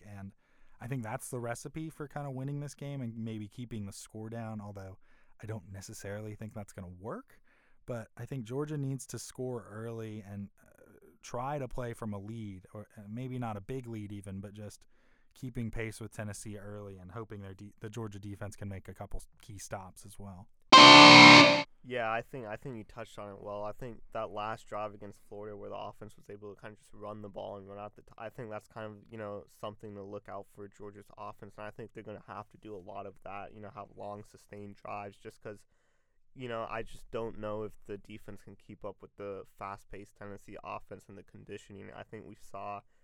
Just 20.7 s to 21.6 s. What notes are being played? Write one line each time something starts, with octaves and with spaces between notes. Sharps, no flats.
D4 C5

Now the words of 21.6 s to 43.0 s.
Yeah, I think I think you touched on it well. I think that last drive against Florida, where the offense was able to kind of just run the ball and run out the, t- I think that's kind of you know something to look out for Georgia's offense, and I think they're going to have to do a lot of that. You know, have long sustained drives, just because you know, I just don't know if the defense can keep up with the fast-paced Tennessee offense and the conditioning. I think we saw,